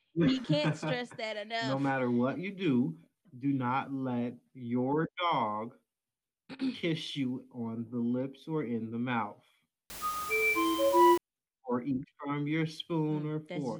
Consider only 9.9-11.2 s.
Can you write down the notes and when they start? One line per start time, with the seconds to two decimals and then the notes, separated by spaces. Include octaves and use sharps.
10.02 D#6
10.30 A4 D7
10.55 E4 C6
10.78 C#5
10.93 F4 B5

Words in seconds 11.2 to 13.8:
or eat from your spoon or That's fork.